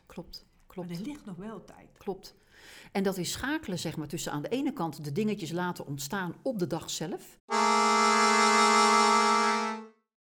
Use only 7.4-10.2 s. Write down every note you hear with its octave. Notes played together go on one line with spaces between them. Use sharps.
A3 A#3 G#4